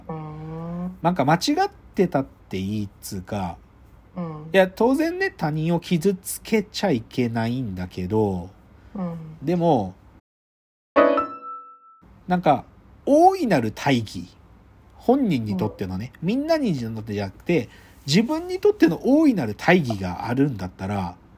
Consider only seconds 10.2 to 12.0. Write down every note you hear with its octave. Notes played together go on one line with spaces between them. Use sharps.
C#4 D4 E4 B4 D#5
E6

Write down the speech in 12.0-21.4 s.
なんか大いなる大義本人にとってのね、みんなにとってじゃなくて自分にとっての大いなる大義があるんだったら